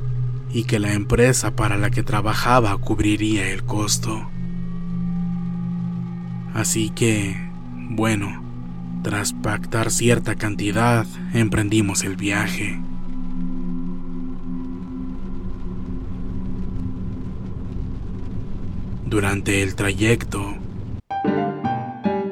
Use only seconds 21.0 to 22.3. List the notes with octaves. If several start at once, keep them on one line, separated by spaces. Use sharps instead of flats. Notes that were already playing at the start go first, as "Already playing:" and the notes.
G5
D3 G3
F5
B2 G5
G3 G#5